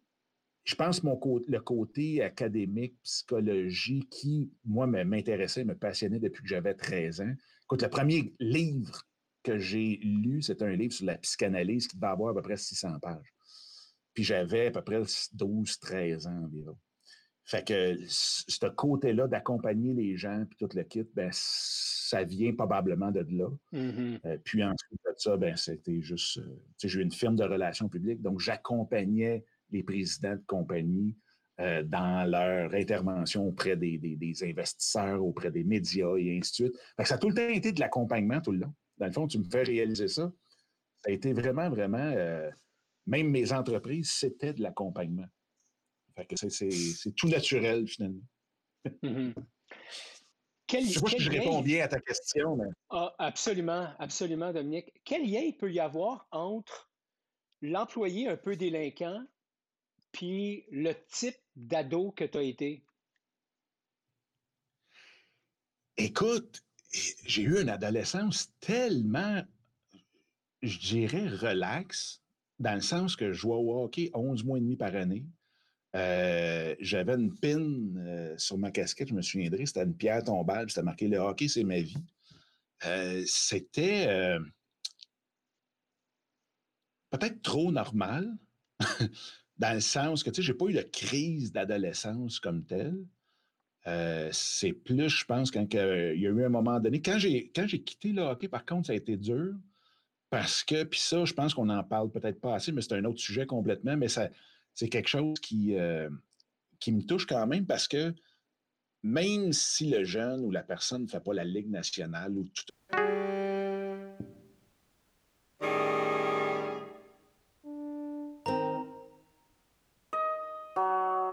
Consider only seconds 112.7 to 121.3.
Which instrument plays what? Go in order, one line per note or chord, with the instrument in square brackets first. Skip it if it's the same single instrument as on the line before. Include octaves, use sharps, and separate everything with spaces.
[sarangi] G3 [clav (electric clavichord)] F#4 G#4
[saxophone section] A2 D#3 G3 C#4 G#4
[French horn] D4
[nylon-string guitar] D#3 C4 [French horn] A#4 [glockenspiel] A#5
[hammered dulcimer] D#5
F#3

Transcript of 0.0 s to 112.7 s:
je pense mon le côté académique, psychologie, qui, moi, m'intéressait, me passionnait depuis que j'avais 13 ans. Écoute, le premier livre que j'ai lu, c'était un livre sur la psychanalyse qui devait avoir à peu près 600 pages. Puis j'avais à peu près 12, 13 ans environ. Fait que ce côté-là d'accompagner les gens, puis tout le kit, ben, ça vient probablement de là. Mm-hmm. Euh, puis ensuite de ça, ben, c'était juste... Euh, j'ai eu une firme de relations publiques, donc j'accompagnais les présidents de compagnies euh, dans leur intervention auprès des, investisseurs, auprès des médias et ainsi de suite. ça a tout le temps été de l'accompagnement tout le long. Dans le fond, tu me fais réaliser ça. Ça a été vraiment, vraiment, euh, même mes entreprises, c'était de l'accompagnement. c'est tout naturel finalement. Mm-hmm. je sais pas si je réponds bien à ta question. Ah, absolument, absolument, Dominique. Quel lien il peut y avoir entre l'employé un peu délinquant puis le type d'ado que tu as été? Écoute, j'ai eu une adolescence tellement, je dirais, relax, dans le sens que je jouais au hockey 11 mois et demi par année. Euh, j'avais une pin euh, sur ma casquette, je me souviendrai, c'était une pierre tombale, c'était marqué le hockey, c'est ma vie. Euh, c'était peut-être trop normal, dans le sens que, tu sais, j'ai pas eu de crise d'adolescence comme telle. c'est plus, je pense, quand il y a eu un moment donné. Quand j'ai, quand j'ai quitté le hockey, par contre, ça a été dur. Parce que, puis ça, je pense qu'on n'en parle peut-être pas assez, mais c'est un autre sujet complètement, mais ça, c'est quelque chose qui, euh, qui me touche quand même parce que même si le jeune ou la personne ne fait pas la Ligue nationale ou toute